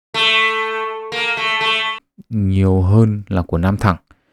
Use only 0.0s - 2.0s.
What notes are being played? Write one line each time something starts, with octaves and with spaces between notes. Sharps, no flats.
A3
A#3
A3
A3